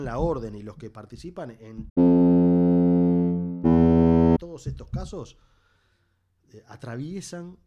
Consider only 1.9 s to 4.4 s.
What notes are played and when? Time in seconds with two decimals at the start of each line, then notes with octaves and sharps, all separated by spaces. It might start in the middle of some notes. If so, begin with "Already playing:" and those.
1.97 F2
3.64 E2